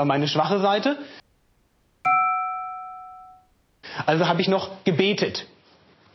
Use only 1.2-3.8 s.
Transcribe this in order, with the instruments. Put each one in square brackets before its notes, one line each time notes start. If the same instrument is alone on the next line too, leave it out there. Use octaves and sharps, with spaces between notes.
[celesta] F#5 E6 D7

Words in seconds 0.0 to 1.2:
war meine schwache Seite,